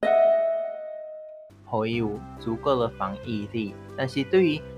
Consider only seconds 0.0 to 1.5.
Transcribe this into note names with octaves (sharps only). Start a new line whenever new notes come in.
D#5 E5 F#5